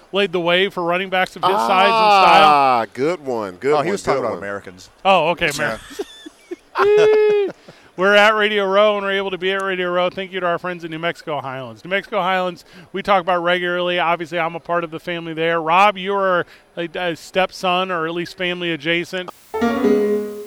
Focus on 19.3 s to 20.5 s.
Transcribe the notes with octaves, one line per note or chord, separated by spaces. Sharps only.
A4
A#3
C#4
B3
G#3